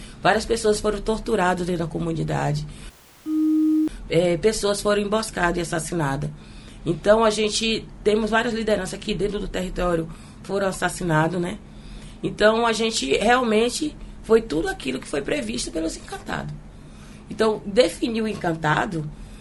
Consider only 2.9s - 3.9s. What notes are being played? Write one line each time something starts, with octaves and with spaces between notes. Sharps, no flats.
D#4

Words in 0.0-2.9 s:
Várias pessoas foram torturadas dentro da comunidade.